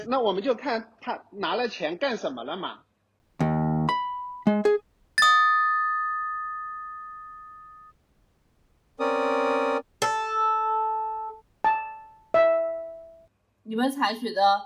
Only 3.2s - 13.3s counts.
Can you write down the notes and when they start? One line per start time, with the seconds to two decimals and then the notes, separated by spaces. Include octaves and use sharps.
3.40 D#2
3.89 B5
4.47 G#3
4.65 G#4
5.18 D#6 A6
9.00 C4 C#4 A#4 D5 D#6
10.02 A4
11.64 A5
12.34 E5